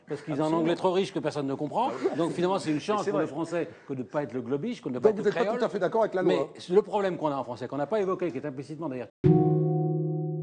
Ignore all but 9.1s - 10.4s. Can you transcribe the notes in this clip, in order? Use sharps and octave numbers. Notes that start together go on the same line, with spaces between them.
D#3 F3 F4 F#4